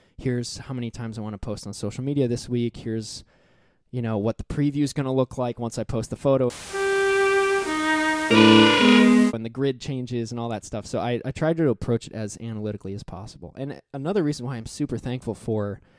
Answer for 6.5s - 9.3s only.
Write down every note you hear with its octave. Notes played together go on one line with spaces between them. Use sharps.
G4
D#4
A2 D4 A#4 B4
G#3 B3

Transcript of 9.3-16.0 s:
and the grid changes and all that stuff. So I, I tried to approach it as analytically as possible. And another reason why I'm super thankful for